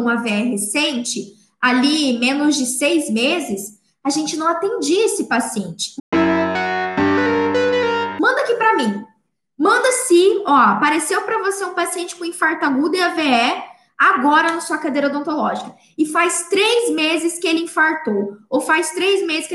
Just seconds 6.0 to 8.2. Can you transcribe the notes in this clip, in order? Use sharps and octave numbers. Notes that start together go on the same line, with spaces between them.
F#2 E4
F#4
G2 G4
B4
A#4
B4
B4
A#4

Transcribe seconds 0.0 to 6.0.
ou uma AVE recente, ali menos de seis meses, a gente não atendia esse paciente.